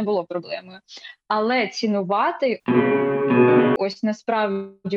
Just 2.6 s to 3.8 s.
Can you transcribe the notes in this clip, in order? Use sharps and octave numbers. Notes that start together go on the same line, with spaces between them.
B2
C#3
B2
D3
C#3